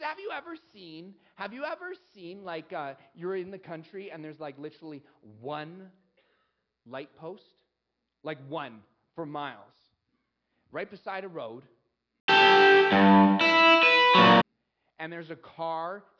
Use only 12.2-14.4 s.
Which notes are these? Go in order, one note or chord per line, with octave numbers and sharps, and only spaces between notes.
G4 A4
G2
E4
B4
A#2 F#3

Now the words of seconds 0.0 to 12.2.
have you ever seen, have you ever seen, like, uh, you're in the country and there's like literally one light post? Like one for miles right beside a road,